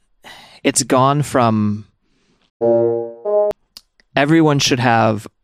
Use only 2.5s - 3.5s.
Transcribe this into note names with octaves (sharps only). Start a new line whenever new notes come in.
A#2
G#3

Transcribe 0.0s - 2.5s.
it's gone from